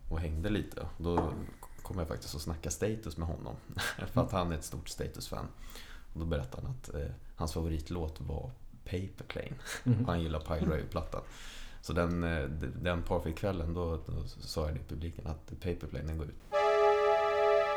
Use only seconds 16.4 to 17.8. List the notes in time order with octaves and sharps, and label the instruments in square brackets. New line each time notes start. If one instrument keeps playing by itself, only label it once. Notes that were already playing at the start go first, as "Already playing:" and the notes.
[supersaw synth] G#4 D5 E5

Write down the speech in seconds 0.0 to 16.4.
och hängde lite. Då kom jag faktiskt att snacka status med honom. För att han är ett stort status-fan. Och då berättade han att eh, hans favoritlåt var Paper Plane. Mm. Han gillar Pile Drive-plattan. Så den, eh, den Parfait-kvällen då, då sa jag det i publiken att Paper Plane den går ut